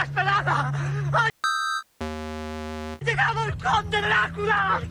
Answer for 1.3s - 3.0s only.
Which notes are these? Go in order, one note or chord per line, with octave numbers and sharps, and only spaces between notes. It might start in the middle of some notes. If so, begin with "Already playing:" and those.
D#6 E6 G6
D#2